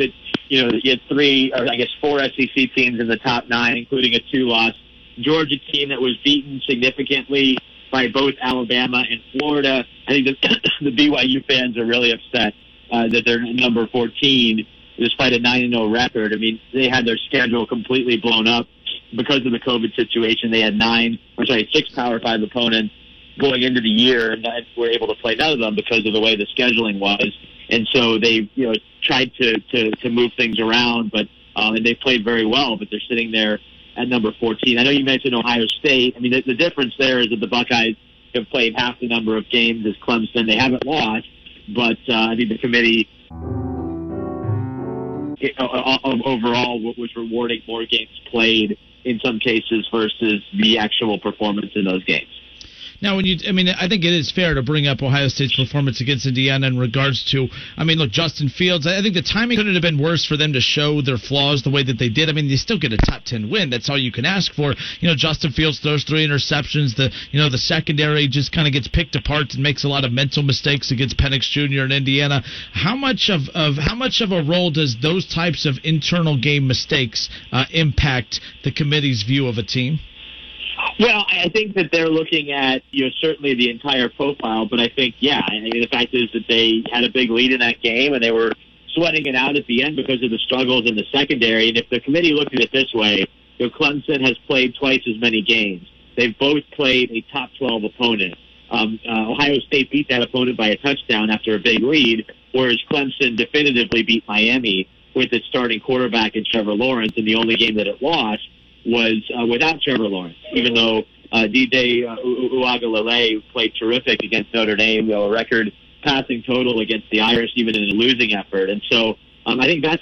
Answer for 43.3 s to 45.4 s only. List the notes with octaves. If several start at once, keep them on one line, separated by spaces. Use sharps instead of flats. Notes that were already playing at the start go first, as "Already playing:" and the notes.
Already playing: E2
C3 F#3 C4 G4
E3
G3 C4 F#4
C3
F#3 A3
D3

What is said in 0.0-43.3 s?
that you know you had three, or I guess four SEC teams in the top nine, including a two-loss Georgia team that was beaten significantly by both Alabama and Florida. I think the, the BYU fans are really upset uh, that they're number 14 despite a 9 and 0 record. I mean, they had their schedule completely blown up because of the COVID situation. They had nine, or sorry, six Power Five opponents going into the year, and were able to play none of them because of the way the scheduling was. And so they, you know, tried to to, to move things around, but um, and they played very well. But they're sitting there at number 14. I know you mentioned Ohio State. I mean, the, the difference there is that the Buckeyes have played half the number of games as Clemson. They haven't lost, but uh, I think the committee